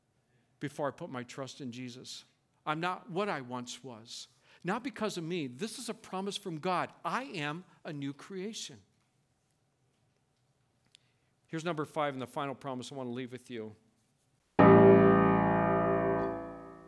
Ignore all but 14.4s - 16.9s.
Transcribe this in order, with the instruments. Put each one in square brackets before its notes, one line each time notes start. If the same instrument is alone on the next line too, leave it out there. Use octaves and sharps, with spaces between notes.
[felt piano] A1 G3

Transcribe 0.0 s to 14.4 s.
before I put my trust in Jesus. I'm not what I once was. Not because of me. This is a promise from God. I am a new creation. Here's number five and the final promise I want to leave with you.